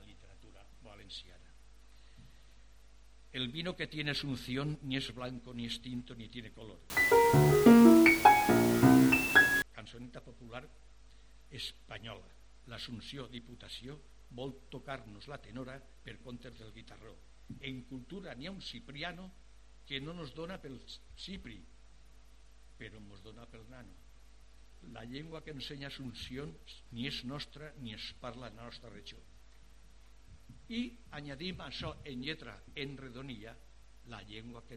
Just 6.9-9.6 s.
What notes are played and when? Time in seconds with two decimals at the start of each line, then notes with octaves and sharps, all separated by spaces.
6.97 B6
7.11 A#4
7.33 D2
7.49 G#4
7.66 A#3
7.85 E4
8.06 C#7
8.25 G#5
8.49 A#1
8.82 C2
9.12 E7
9.36 G#6